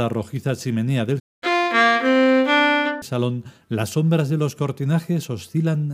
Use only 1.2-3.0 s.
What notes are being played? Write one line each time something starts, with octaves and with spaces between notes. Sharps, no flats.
F4
A#3
C4
D4